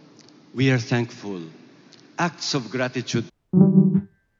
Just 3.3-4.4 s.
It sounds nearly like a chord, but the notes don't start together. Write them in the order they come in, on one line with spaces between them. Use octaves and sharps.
F#3 D#3 G3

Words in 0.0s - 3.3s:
we are thankful. Acts of gratitude